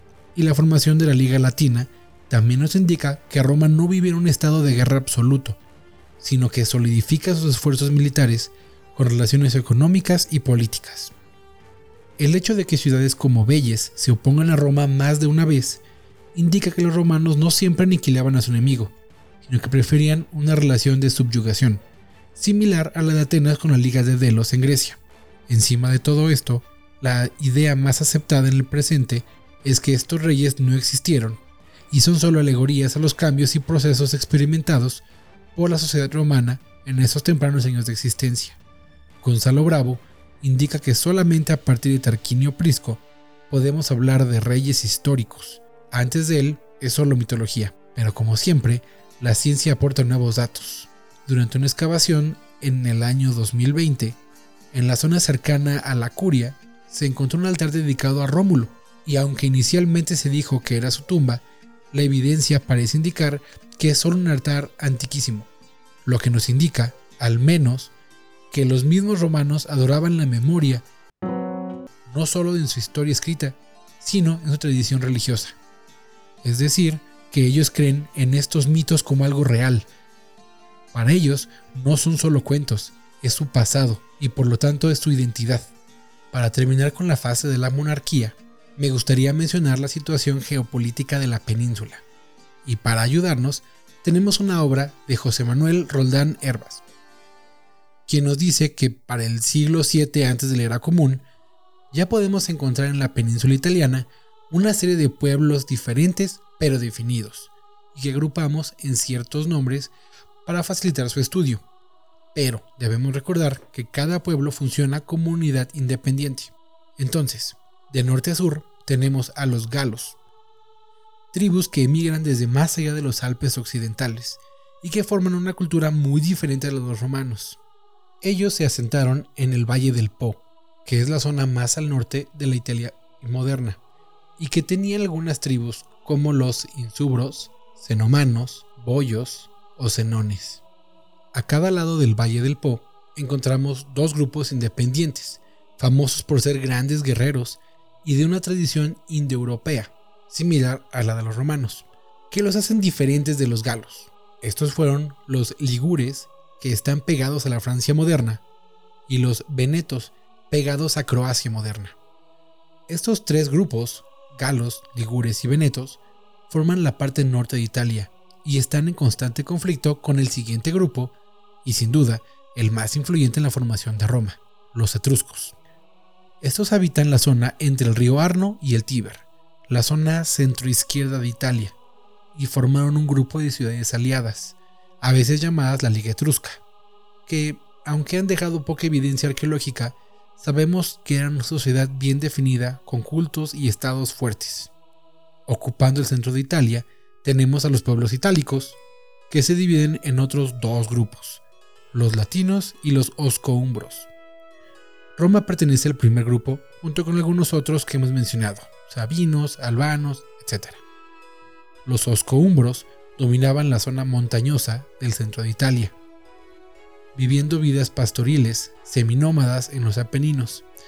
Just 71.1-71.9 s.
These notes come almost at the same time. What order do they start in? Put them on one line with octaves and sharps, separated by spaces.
F#3 C4 B4